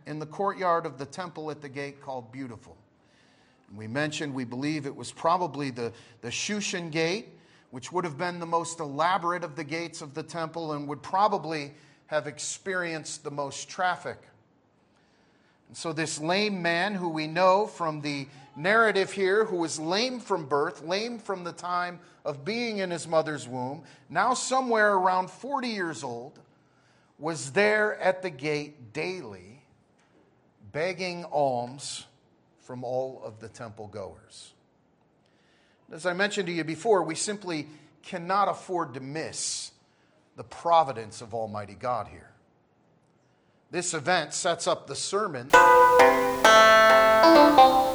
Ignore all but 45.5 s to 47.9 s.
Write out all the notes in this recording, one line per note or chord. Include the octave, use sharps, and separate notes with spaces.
F3 B4
C3
A3
C3
E4
F3 D4
C4